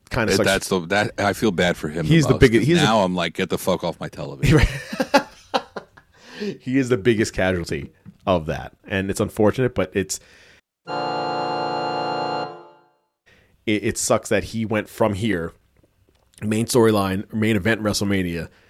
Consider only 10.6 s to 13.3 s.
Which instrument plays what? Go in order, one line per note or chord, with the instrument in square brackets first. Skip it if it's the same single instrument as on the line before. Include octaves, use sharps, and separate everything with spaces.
[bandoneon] A#2 D3 E3 F3 F6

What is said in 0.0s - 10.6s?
kind of sucks. that's the that I feel bad for him. He's the most, biggest- he's the- now I'm like, get the fuck off my television. he is the biggest casualty of that, and it's unfortunate, but it's